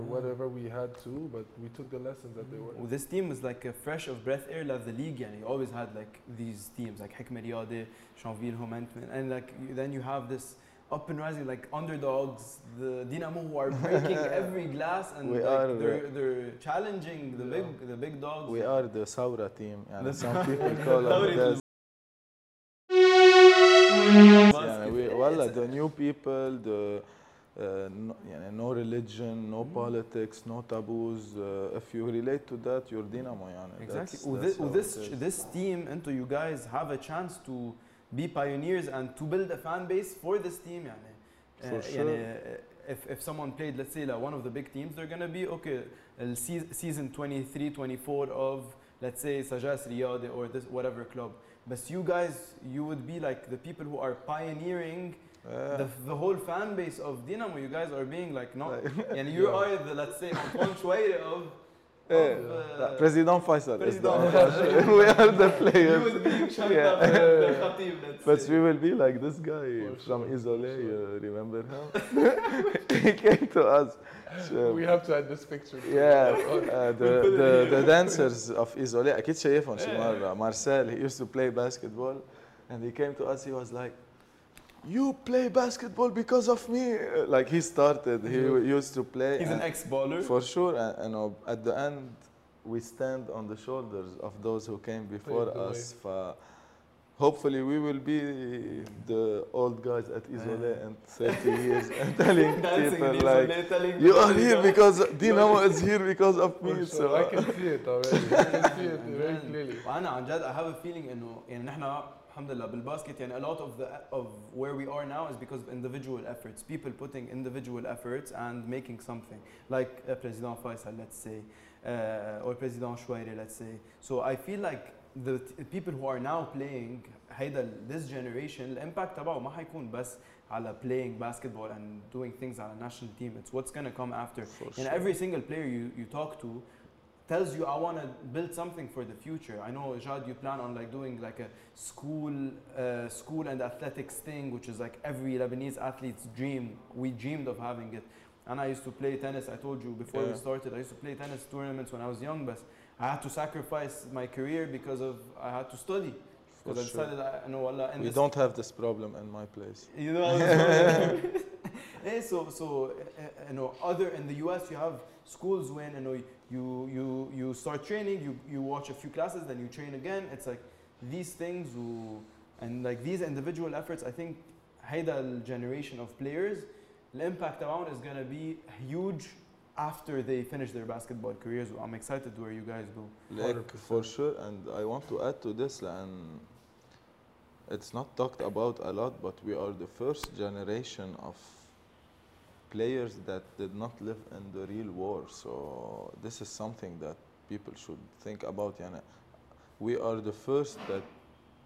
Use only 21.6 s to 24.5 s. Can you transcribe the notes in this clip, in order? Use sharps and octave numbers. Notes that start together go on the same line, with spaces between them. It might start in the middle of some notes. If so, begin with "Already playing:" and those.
F#4
E5
G#3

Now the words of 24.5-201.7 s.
Yeah, we, well, the new people, the uh, no, religion, no hmm. politics, no taboos. Uh, if you relate to that, you're Dinamo. Exactly. That's, this, team and to you guys have a chance to be pioneers and to build a fan base for this team. يعني. Uh, sure. if, someone played, let's say, one of the big teams, they're going to be, okay, season 23, 24 of, let's say, Sagesse Riyad or this whatever club. But you guys, you would be like the people who are pioneering Yeah. the, the whole fan base of Dynamo you guys are being like not Like- and you Yeah. are the let's say Antoine Chouaire of, Eh, of that uh, President Faisal is the President we are the you players would be shut Yeah. up the Khatib, let's But say. we will be like this guy For from sure, Isolé, for you remember him? he came to us. So, We have to add this picture. yeah, uh, the, the, the dancers of Isolé, أكيد شايفهم شي مرة. Marcel, he used to play basketball and he came to us, he was like, you play basketball because of me. Like he started, he used to play. He's an ex-baller. For sure, and, and at the end, we stand on the shoulders of those who came before us ف- hopefully, we will be the old guys at Isolé in 30 years and telling Dancing people in like, Isolé, telling you are people, here "Yeah." because Dinamo is here because of For me. sure. So I can see it already. I can see it عن very جد. clearly. وانا عن جد I have a feeling انه يعني نحن الحمد لله بالباسكت يعني a lot of the of where we are now is because of individual efforts people putting individual efforts and making something like uh, President Faisal let's say uh, or President Chouaire let's say so I feel like the t- people who are now playing هيدا this generation الامباكت تبعه ما حيكون بس على playing basketball and doing things على national team it's what's gonna come after For and sure. every single player you, you talk to tells you I want to build something for the future. I know Jad, you plan on like doing like a school, uh, school and athletics thing, which is like every Lebanese athlete's dream. We dreamed of having it. And I used to play tennis. I told you before we Yeah. started. I used to play tennis tournaments when I was young, but I had to sacrifice my career because of I had to study. For Because I sure. decided I know Allah. in we this- don't have this problem in my place. you know, Eh, so so uh, uh, you know, other in the US you have schools when you know you you you start training, you you watch a few classes, then you train again. It's like these things who, and like these individual efforts. I think هيدا generation of players, the impact تبعهم is gonna be huge after they finish their basketball careers. I'm excited where you guys go. Like, for sure, and I want to add to this, and it's not talked about a lot, but we are the first generation of players that did not live in the real war. So this is something that people should think about. Yana, we are the first that